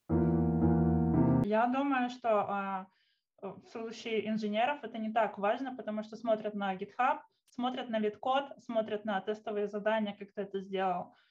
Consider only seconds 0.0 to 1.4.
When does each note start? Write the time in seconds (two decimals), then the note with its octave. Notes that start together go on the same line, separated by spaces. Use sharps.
0.09 E2 E3 A#3 F4
0.61 E2 E3 A#3 F4
1.14 C3 E3 A#3